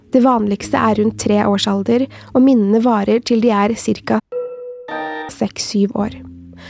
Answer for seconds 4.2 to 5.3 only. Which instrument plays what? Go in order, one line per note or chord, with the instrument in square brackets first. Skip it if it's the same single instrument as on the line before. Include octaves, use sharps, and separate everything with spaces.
[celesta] B4
[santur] D#4 G5 [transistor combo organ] A#4 A5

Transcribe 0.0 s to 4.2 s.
Det vanligste er rundt tre års alder, og minnene varer til de er ca.